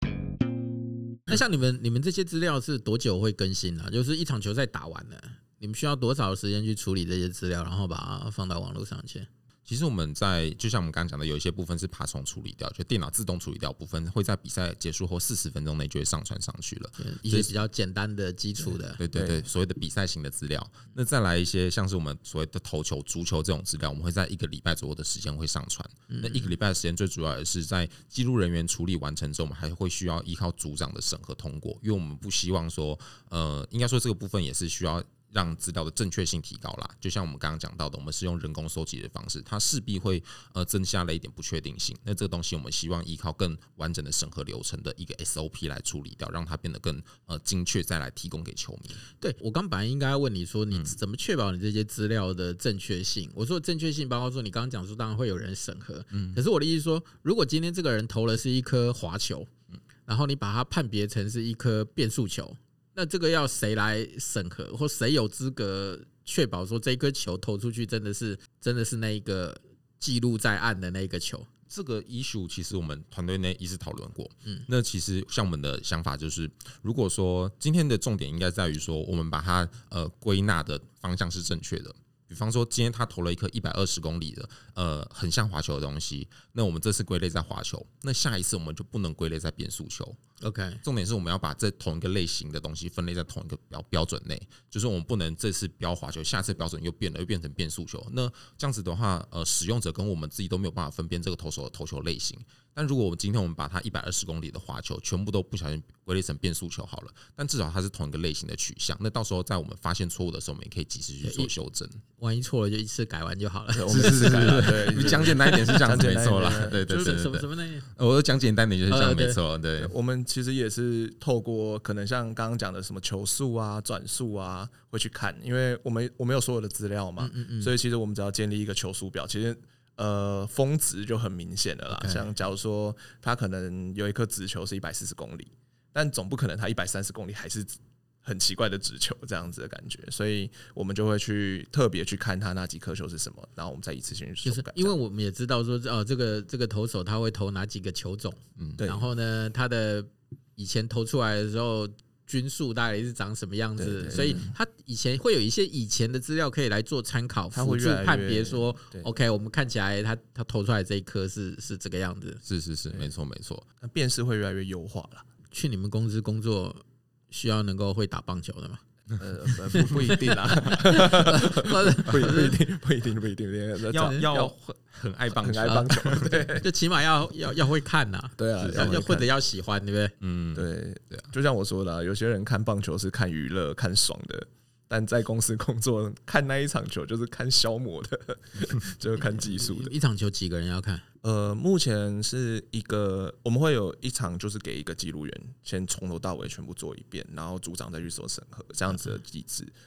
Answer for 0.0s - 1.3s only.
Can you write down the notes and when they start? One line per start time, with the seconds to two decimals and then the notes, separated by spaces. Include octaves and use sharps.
0.02 F#1 E2 G#2
0.41 A#2 C4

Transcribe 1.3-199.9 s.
那像你们，你们这些资料是多久会更新啊？就是一场球赛打完了，你们需要多少时间去处理这些资料，然后把它放到网络上去？其实我们在就像我们刚刚讲的，有一些部分是爬虫处理掉，就电脑自动处理掉部分，会在比赛结束后四十分钟内就会上传上去了。一些比较简单的基础的，对对对，所谓的比赛型的资料。那再来一些像是我们所谓的投球、足球这种资料，我们会在一个礼拜左右的时间会上传。那一个礼拜的时间，最主要的是在记录人员处理完成之后，我们还会需要依靠组长的审核通过，因为我们不希望说，呃，应该说这个部分也是需要。让资料的正确性提高啦，就像我们刚刚讲到的，我们是用人工收集的方式，它势必会呃增加了一点不确定性。那这个东西我们希望依靠更完整的审核流程的一个 SOP 来处理掉，让它变得更呃精确，再来提供给球迷。对，我刚本来应该要问你说，你怎么确保你这些资料的正确性？我说正确性包括说你刚刚讲说，当然会有人审核，嗯，可是我的意思说，如果今天这个人投了是一颗滑球，然后你把它判别成是一颗变速球。那这个要谁来审核，或谁有资格确保说这颗球投出去真的是真的是那一个记录在案的那一个球？这个 issue 其实我们团队内一直讨论过。嗯，那其实像我们的想法就是，如果说今天的重点应该在于说，我们把它呃归纳的方向是正确的。比方说，今天他投了一颗一百二十公里的，呃，很像滑球的东西，那我们这次归类在滑球，那下一次我们就不能归类在变速球。OK，重点是我们要把这同一个类型的东西分类在同一个标标准内，就是我们不能这次标滑球，下次标准又变了，又变成变速球。那这样子的话，呃，使用者跟我们自己都没有办法分辨这个投手的投球类型。但如果我们今天我们把它一百二十公里的滑球全部都不小心归类成变速球好了，但至少它是同一个类型的取向。那到时候在我们发现错误的时候，我们也可以及时去做修正。万一错了，就一次改完就好了。我们是改了，对，讲简单一点是这样子没错啦。对对对，什么什么呢？我讲简单点就是这样没错。对，我们其实也是透过可能像刚刚讲的什么球速啊、转速啊，会去看，因为我们我们有所有的资料嘛，所以其实我们只要建立一个球速表，其实。呃，峰值就很明显的啦。Okay. 像假如说他可能有一颗直球是一百四十公里，但总不可能他一百三十公里还是很奇怪的直球这样子的感觉，所以我们就会去特别去看他那几颗球是什么，然后我们再一次性去修改。因为我们也知道说，哦，这个这个投手他会投哪几个球种，嗯，对。然后呢，他的以前投出来的时候。均数大概是长什么样子？所以他以前会有一些以前的资料可以来做参考，辅助判别说，OK，我们看起来他他投出来这一颗是是这个样子，是是是，没错没错，那辨识会越来越优化了。去你们公司工作需要能够会打棒球的吗？呃，不不一定 啦，不不一定，不一定，不一定，要要很爱棒球，很爱棒球， 对，就起码要要要会看呐，对啊，要或者要喜欢，对不对？嗯，对对，就像我说的，有些人看棒球是看娱乐、看爽的。但在公司工作，看那一场球就是看消磨的，就是看技术的。一场球几个人要看？呃，目前是一个，我们会有一场就是给一个记录员先从头到尾全部做一遍，然后组长再去做审核，这样子的机制。